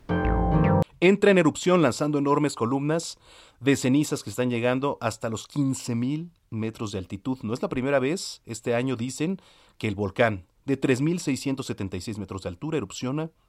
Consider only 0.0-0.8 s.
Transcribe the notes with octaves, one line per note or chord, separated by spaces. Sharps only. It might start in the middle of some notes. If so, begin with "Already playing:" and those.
F1 G5 C6
A1
D#3 A#3 C4
G2 G3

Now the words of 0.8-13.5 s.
entra en erupción lanzando enormes columnas de cenizas que están llegando hasta los 15.000 metros de altitud. No es la primera vez, este año dicen, que el volcán de 3.676 metros de altura erupciona,